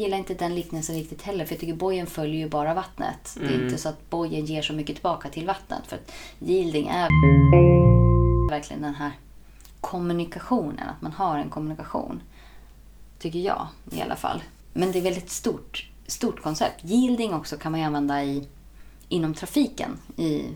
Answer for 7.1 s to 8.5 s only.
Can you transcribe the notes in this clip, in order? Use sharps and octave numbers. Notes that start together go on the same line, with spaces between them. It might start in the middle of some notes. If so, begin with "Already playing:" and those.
Already playing: D#2 C6
C#3
F3
A#1